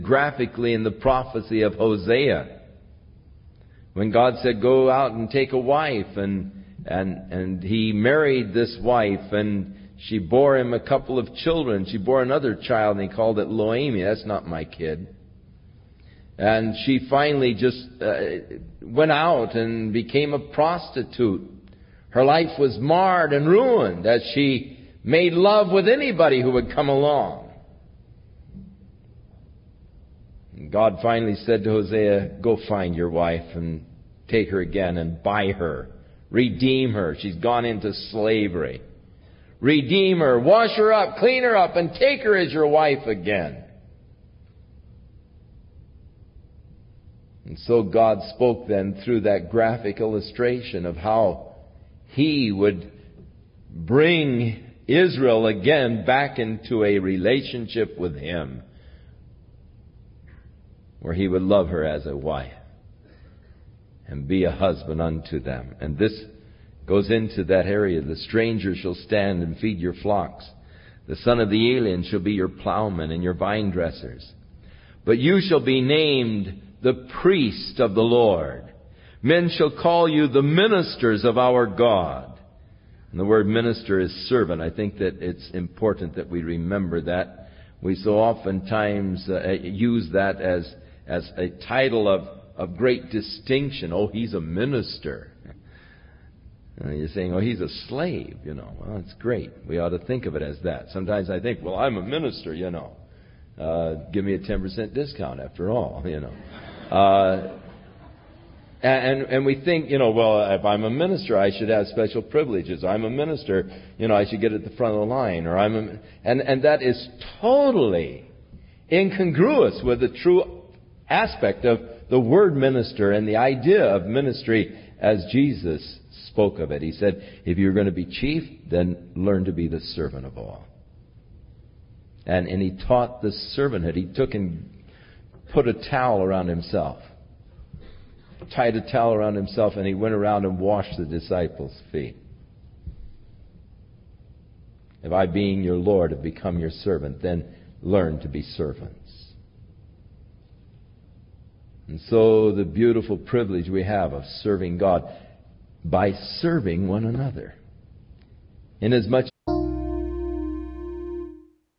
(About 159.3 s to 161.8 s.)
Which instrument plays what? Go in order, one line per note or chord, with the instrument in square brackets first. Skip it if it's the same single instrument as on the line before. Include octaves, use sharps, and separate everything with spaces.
[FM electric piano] B1 D#4 F4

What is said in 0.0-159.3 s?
graphically in the prophecy of Hosea. When God said, go out and take a wife, and, and, and he married this wife, and she bore him a couple of children. She bore another child, and he called it Loammi. That's not my kid. And she finally just uh, went out and became a prostitute. Her life was marred and ruined as she made love with anybody who would come along. And God finally said to Hosea, go find your wife and take her again and buy her. Redeem her. She's gone into slavery. Redeem her. Wash her up. Clean her up and take her as your wife again. And so God spoke then through that graphic illustration of how He would bring Israel again back into a relationship with Him where He would love her as a wife and be a husband unto them. And this goes into that area. The stranger shall stand and feed your flocks. The son of the alien shall be your plowmen and your vine dressers. But you shall be named the priest of the Lord. Men shall call you the ministers of our God. And the word minister is servant. I think that it's important that we remember that. We so oftentimes uh, use that as, as a title of, of great distinction. Oh, he's a minister. You're saying, oh, he's a slave, you know. Well, it's great. We ought to think of it as that. Sometimes I think, well, I'm a minister, you know. Uh, give me a 10% discount after all, you know. Uh, and, and we think, you know, well, if I'm a minister, I should have special privileges. I'm a minister, you know, I should get at the front of the line. Or I'm a, and, and that is totally incongruous with the true aspect of the word minister and the idea of ministry as Jesus spoke of it. He said, if you're going to be chief, then learn to be the servant of all. And, and he taught the servanthood. He took and put a towel around himself, tied a towel around himself, and he went around and washed the disciples' feet. If I, being your Lord, have become your servant, then learn to be servants. And so the beautiful privilege we have of serving God by serving one another. Inasmuch